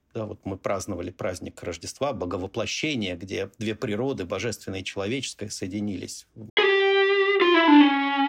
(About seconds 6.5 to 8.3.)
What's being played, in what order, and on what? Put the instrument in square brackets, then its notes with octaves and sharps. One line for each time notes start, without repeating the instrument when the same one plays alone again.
[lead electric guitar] G#4
G4
F4
E4
D4
C#4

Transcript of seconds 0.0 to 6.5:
Да, вот мы праздновали праздник Рождества, Боговоплощения, где две природы, божественная и человеческая, соединились в